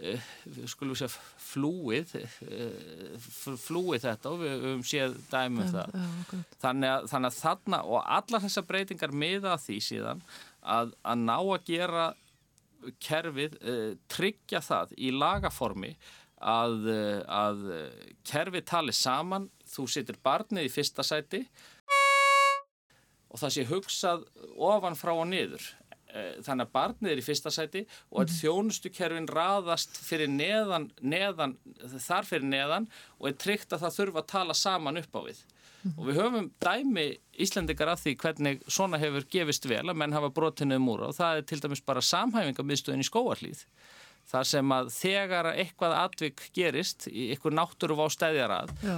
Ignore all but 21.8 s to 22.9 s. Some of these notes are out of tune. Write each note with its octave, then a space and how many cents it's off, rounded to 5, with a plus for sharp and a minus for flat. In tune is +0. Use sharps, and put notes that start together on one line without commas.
C#5 +5